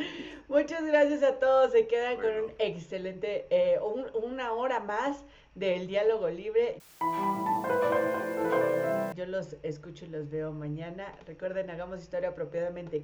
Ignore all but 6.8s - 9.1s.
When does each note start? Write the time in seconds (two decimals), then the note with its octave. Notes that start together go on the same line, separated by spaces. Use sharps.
7.01 E3 B5
7.17 G3
7.23 B5
7.34 A2
7.46 A5
7.52 A2
7.64 C5
7.69 A2 B4
7.82 A2 D5
7.92 C5
8.04 A2
8.14 C5
8.20 F3
8.37 E3 A4
8.45 B4
8.52 C3 C5
8.61 D5
8.72 E3
8.84 E5
8.89 G3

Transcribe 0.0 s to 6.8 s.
Muchas gracias a todos. Se quedan con un excelente, eh, una hora más del diálogo libre.